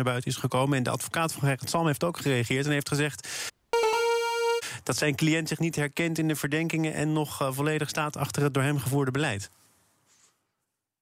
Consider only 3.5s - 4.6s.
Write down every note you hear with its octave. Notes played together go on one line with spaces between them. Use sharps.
A#4
A4
A#4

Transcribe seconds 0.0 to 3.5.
buiten is gekomen. En de advocaat van Gerrit Salm heeft ook gereageerd en heeft gezegd